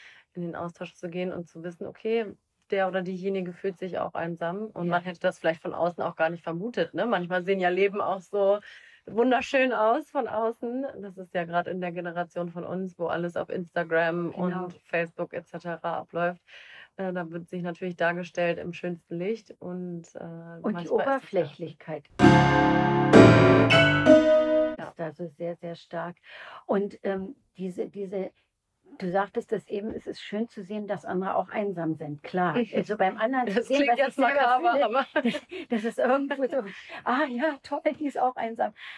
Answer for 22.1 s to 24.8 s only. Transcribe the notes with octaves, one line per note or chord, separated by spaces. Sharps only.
C#2 G#2 F3
A#1 F#2 D#3 E3 G3 A3
G1 E5 F#6 C#7 E7 F#7
B3 D#4